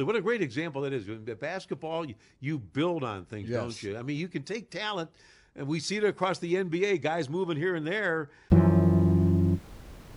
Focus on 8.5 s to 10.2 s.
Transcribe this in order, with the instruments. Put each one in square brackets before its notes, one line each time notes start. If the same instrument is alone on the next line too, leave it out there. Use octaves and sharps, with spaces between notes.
[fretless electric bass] F#2 E3 F3